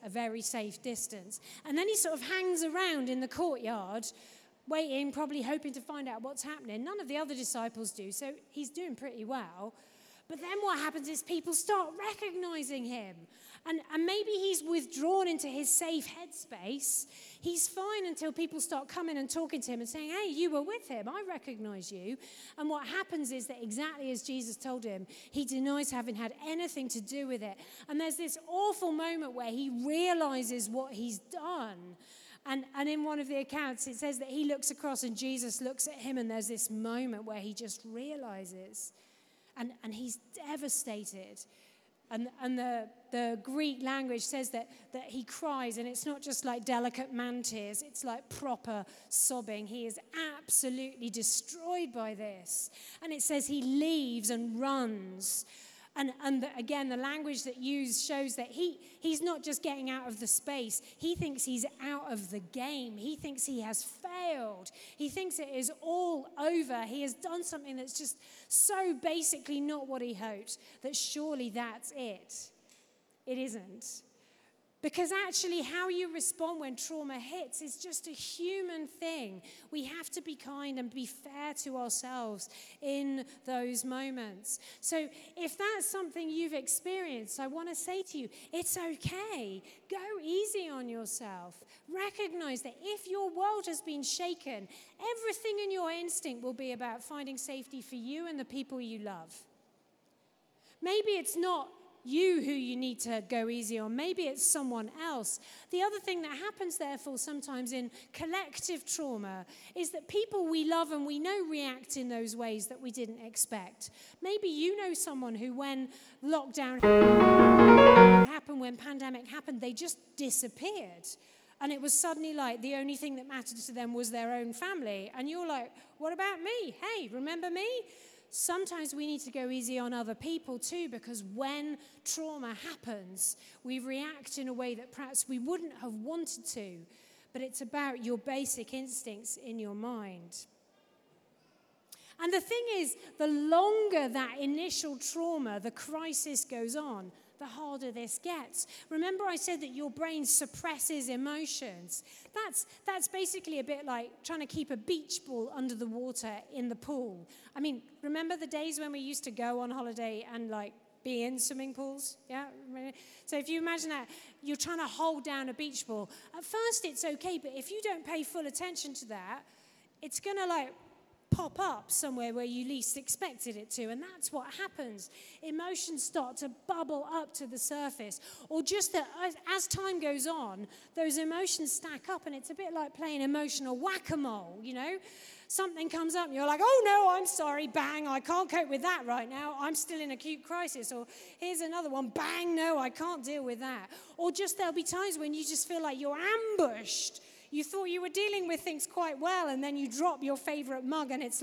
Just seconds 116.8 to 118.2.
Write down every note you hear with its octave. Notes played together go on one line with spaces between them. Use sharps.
G#3 G#4
A#2 G#4
G#3 F#4
A#2
A#2 G#4
A#4
A#3 C#5
B4
F#3 A#4